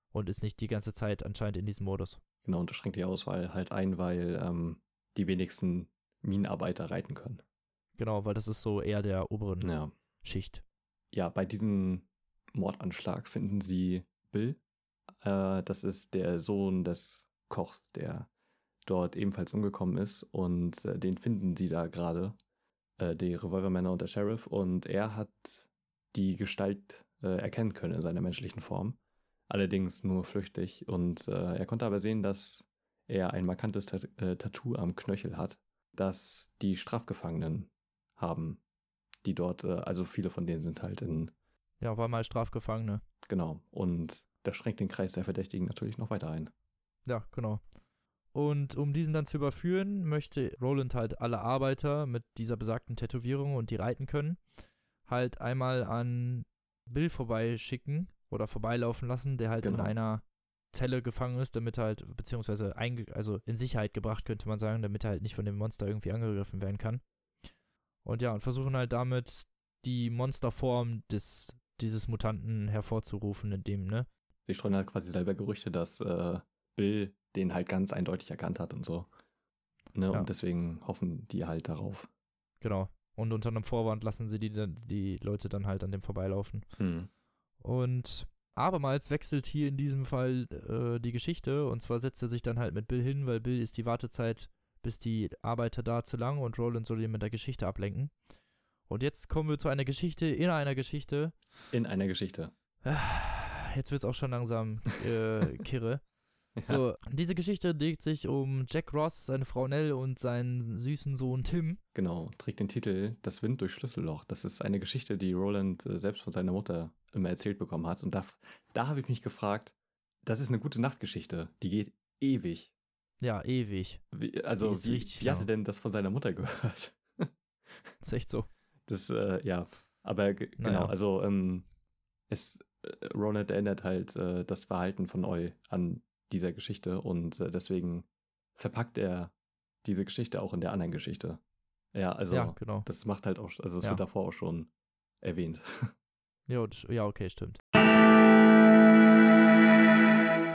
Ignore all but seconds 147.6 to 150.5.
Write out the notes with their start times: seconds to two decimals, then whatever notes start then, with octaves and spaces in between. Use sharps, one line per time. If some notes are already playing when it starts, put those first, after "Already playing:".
147.75 E3 A3 G4